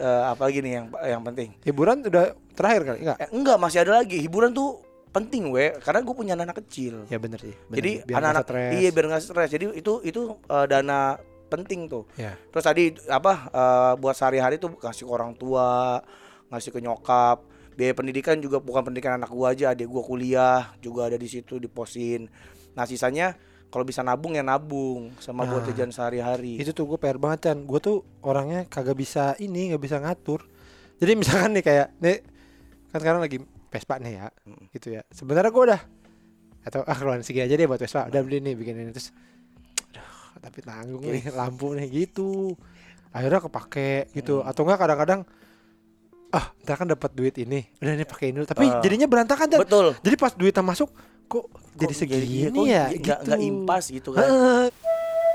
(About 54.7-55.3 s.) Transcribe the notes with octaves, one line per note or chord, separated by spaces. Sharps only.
E5